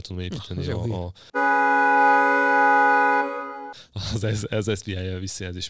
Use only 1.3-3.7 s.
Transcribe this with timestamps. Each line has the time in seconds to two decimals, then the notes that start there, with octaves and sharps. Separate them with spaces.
1.35 C#4 G#4 B4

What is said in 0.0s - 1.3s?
tudom építeni a, a,